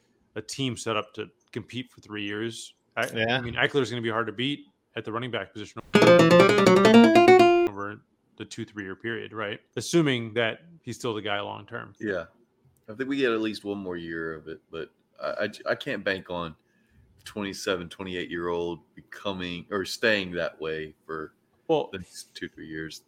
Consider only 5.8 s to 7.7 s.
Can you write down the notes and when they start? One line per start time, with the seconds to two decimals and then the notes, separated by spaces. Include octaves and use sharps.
5.95 G#3
6.02 E3
6.07 F3
6.19 E3
6.31 F3
6.40 G3
6.49 G#3
6.58 G3
6.66 F#3
6.76 G3
6.85 A3
6.94 A#3
7.04 E4
7.15 F4
7.28 F#4
7.39 F4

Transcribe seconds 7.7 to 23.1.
over the two three year period, right? Assuming that he's still the guy long term. Yeah, I think we get at least one more year of it, but I, I, I can't bank on 27, 28 year old becoming or staying that way for Well, the next two, three years.